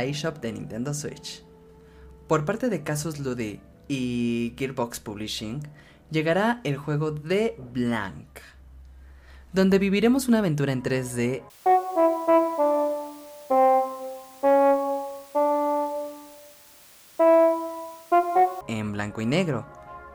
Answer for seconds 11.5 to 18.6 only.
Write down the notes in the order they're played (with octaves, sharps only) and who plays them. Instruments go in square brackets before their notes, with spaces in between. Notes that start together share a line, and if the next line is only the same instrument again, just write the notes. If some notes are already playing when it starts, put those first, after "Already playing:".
[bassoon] F#4
E4
E4
D4
C4
C#4
D4
E4
F4
F#4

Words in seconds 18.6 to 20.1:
en blanco y negro,